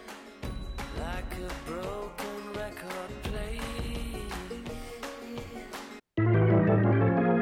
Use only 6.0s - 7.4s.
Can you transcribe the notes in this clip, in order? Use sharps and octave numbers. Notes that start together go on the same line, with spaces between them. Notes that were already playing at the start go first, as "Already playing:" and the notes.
A2 E4
F4
E3 G4
F#4
G3 E4
D#4
A2 A4
D#4
C#4 F4
G4
F3 A4
A#3 G#4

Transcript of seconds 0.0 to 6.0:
Like